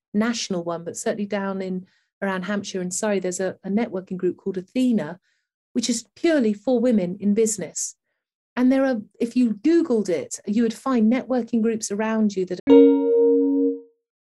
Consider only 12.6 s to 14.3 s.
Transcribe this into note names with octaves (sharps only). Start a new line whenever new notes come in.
C#4 A#4